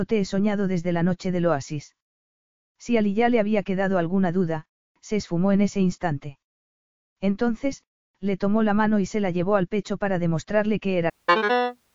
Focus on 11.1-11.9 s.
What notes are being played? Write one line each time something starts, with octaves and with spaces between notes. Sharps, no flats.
F3
A3
G#3
B3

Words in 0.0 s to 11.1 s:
o te he soñado desde la noche del oasis? Si a Lilla le había quedado alguna duda, se esfumó en ese instante. Entonces, le tomó la mano y se la llevó al pecho para demostrarle que era